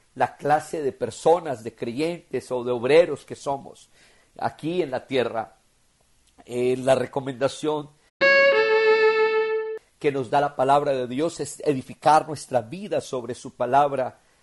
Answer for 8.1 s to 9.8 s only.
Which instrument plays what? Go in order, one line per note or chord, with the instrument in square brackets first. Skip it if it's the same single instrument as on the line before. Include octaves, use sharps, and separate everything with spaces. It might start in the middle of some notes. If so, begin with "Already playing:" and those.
[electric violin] C#5
A4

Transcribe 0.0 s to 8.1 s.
la clase de personas, de creyentes o de obreros que somos aquí en la tierra. Eh, la recomendación